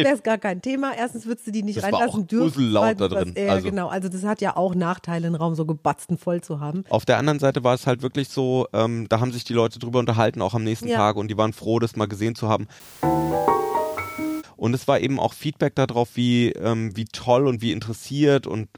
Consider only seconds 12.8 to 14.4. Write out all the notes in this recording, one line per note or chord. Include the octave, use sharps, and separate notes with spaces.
D#2 E4 C5 F#5 A5
B4 D5 G5 G#5
F#4 G#4 A4 G5 A#5 C#6
A4 D#5 A#5
E6 C#7
D#4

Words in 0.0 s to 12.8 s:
wäre es gar kein Thema. Erstens würdest du die nicht Das war reinlassen auch dürfen. usellaut da drin. Ja, Also- genau. Also das hat ja auch Nachteile, einen Raum so gebatzten voll zu haben. Auf der anderen Seite war es halt wirklich so, ähm, da haben sich die Leute drüber unterhalten, auch am nächsten Ja. Tag und die waren froh, das mal gesehen zu haben.